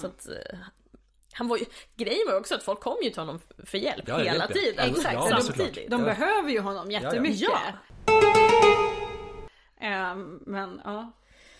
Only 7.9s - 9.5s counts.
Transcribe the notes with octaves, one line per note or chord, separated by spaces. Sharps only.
A4
G#4
A4
A#4
G#4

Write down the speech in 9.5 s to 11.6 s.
Ehm, men ja.